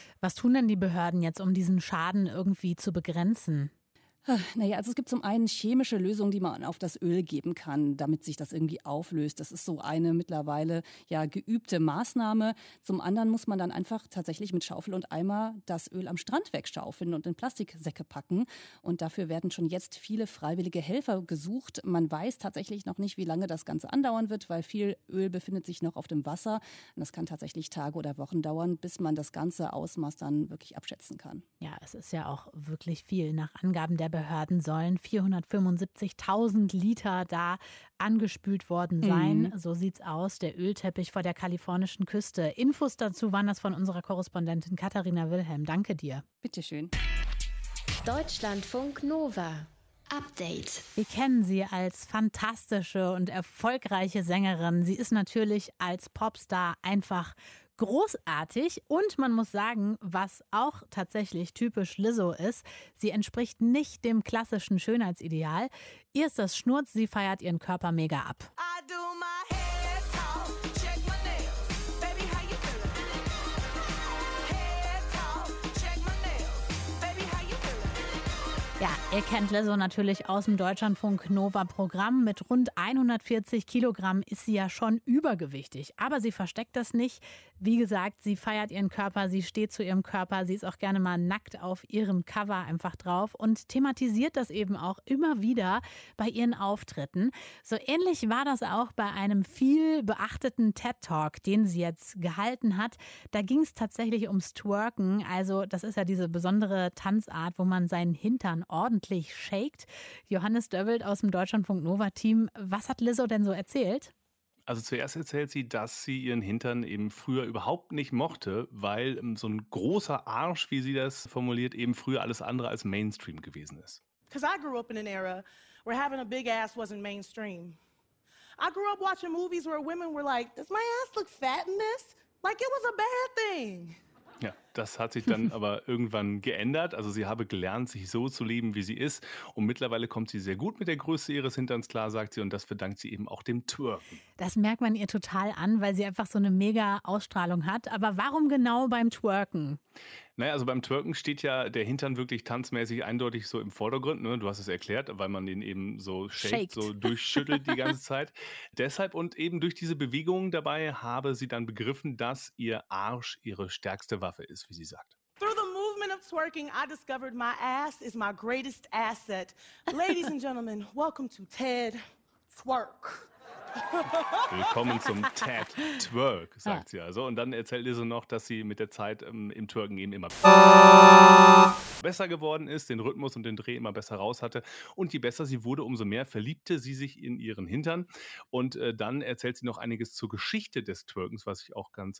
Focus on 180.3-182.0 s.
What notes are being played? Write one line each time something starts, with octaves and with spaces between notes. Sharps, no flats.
F#3 G3 D5 A5 D#6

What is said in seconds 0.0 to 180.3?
Was tun denn die Behörden jetzt, um diesen Schaden irgendwie zu begrenzen? Naja, also es gibt zum einen chemische Lösungen, die man auf das Öl geben kann, damit sich das irgendwie auflöst. Das ist so eine mittlerweile ja geübte Maßnahme. Zum anderen muss man dann einfach tatsächlich mit Schaufel und Eimer das Öl am Strand wegschaufeln und in Plastiksäcke packen. Und dafür werden schon jetzt viele freiwillige Helfer gesucht. Man weiß tatsächlich noch nicht, wie lange das Ganze andauern wird, weil viel Öl befindet sich noch auf dem Wasser. Und das kann tatsächlich Tage oder Wochen dauern, bis man das ganze Ausmaß dann wirklich abschätzen kann. Ja, es ist ja auch wirklich viel. Nach Angaben der Behörden sollen 475.000 Liter da angespült worden sein. Mhm. So sieht's aus. Der Ölteppich vor der kalifornischen Küste. Infos dazu waren das von unserer Korrespondentin Katharina Wilhelm. Danke dir. Bitteschön. Deutschlandfunk Nova. Update. Wir kennen sie als fantastische und erfolgreiche Sängerin. Sie ist natürlich als Popstar einfach großartig und man muss sagen, was auch tatsächlich typisch Lizzo ist, sie entspricht nicht dem klassischen Schönheitsideal. Ihr ist das Schnurz, sie feiert ihren Körper mega ab. I do my Ja, ihr kennt Lizzo natürlich aus dem Deutschlandfunk Nova Programm. Mit rund 140 Kilogramm ist sie ja schon übergewichtig. Aber sie versteckt das nicht. Wie gesagt, sie feiert ihren Körper, sie steht zu ihrem Körper, sie ist auch gerne mal nackt auf ihrem Cover einfach drauf und thematisiert das eben auch immer wieder bei ihren Auftritten. So ähnlich war das auch bei einem viel beachteten TED Talk, den sie jetzt gehalten hat. Da ging es tatsächlich ums Twerken. Also, das ist ja diese besondere Tanzart, wo man seinen Hintern ordentlich shakt. Johannes Döbbelt aus dem Deutschlandfunk Nova Team. Was hat Lizzo denn so erzählt? Also zuerst erzählt sie, dass sie ihren Hintern eben früher überhaupt nicht mochte, weil ähm, so ein großer Arsch, wie sie das formuliert, eben früher alles andere als Mainstream gewesen ist. Because I grew up in an era where having a big ass wasn't mainstream. I grew up watching movies where women were like, does my ass look fat in this? Like it was a bad thing. Ja, das hat sich dann aber irgendwann geändert. Also sie habe gelernt, sich so zu leben, wie sie ist. Und mittlerweile kommt sie sehr gut mit der Größe ihres Hinterns klar, sagt sie. Und das verdankt sie eben auch dem Twerken. Das merkt man ihr total an, weil sie einfach so eine mega Ausstrahlung hat. Aber warum genau beim Twerken? Naja, also beim Twerken steht ja der Hintern wirklich tanzmäßig eindeutig so im Vordergrund. Ne? Du hast es erklärt, weil man den eben so shakt, so durchschüttelt die ganze Zeit. Deshalb und eben durch diese Bewegungen dabei habe sie dann begriffen, dass ihr Arsch ihre stärkste Waffe ist, wie sie sagt. Through the movement of twerking, I discovered my ass is my greatest asset. Ladies and gentlemen, welcome to TED Twerk. Willkommen zum TED Twerk, sagt sie also. Und dann erzählt Lizzo noch, dass sie mit der Zeit ähm, im Twerken eben immer